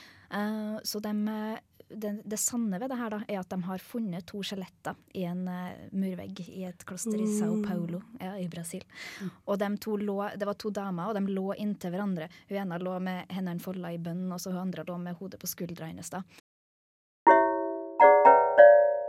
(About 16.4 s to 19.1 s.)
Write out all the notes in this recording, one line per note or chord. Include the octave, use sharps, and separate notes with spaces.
E4 G4 C#5 E5
G#4 C5 D5 F#5 A#5
B4 C#5 E5 G5 A#5
C#5 D5 F5